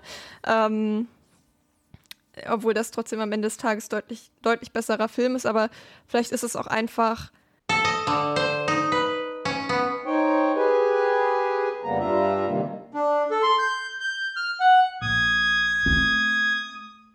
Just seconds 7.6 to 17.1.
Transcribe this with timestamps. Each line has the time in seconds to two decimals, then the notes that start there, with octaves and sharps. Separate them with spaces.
7.69 A4
7.85 D#5
8.07 D3
8.36 C5
8.68 D#4
8.92 B4
9.45 C#4
9.69 B3
10.06 D#4 C5 C#5 G5
10.56 G4 G#4 B4 G#5
11.84 F2 C#3 G3 A#3 B3 A#5
11.99 G2 G3 D4 F4 E5 A#5
12.47 C3 D#3 G3 A#3
12.94 D4
13.31 A4
13.43 C6
13.59 G6
14.00 G6
14.36 F6
14.60 F#5
15.02 A#1 A#2 D#6 G#6
15.86 A3 C4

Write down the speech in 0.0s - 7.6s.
ähm, obwohl das trotzdem am Ende des Tages deutlich, deutlich besserer Film ist, aber vielleicht ist es auch einfach